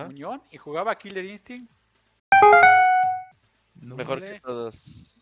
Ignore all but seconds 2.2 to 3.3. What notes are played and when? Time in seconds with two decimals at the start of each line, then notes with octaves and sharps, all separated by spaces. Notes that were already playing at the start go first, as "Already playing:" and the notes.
2.32 G5
2.42 G#4
2.53 F5
2.63 F#5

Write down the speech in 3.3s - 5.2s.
Mejor que todos.